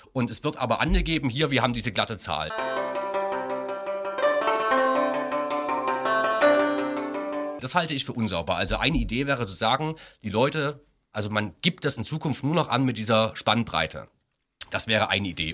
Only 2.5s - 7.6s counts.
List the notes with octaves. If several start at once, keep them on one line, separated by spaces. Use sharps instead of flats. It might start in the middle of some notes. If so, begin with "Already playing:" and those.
Already playing: A3
C3
G3
G3
G3
C3
G3
G3
G3
G3
C5
D3 D5
A3
A4
A3
C4
A3
D3
D3
D3
D3
C3
C3
A3
A3
C3 D4
C3
C3
A3
G3
D3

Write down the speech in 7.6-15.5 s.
Das halte ich für unsauber. Also eine Idee wäre zu sagen, die Leute, also man gibt das in Zukunft nur noch an mit dieser Spannbreite. Das wäre eine Idee.